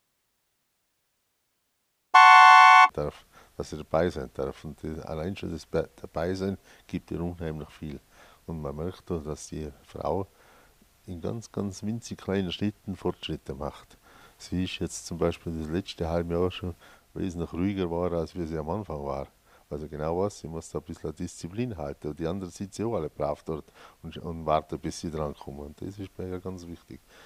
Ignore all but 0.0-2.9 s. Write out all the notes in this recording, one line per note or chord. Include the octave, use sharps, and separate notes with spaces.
F#5 A5 C6 C#6